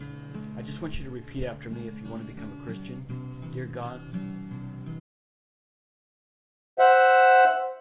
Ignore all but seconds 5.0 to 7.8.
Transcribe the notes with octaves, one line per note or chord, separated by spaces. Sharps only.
C5 E5 F#5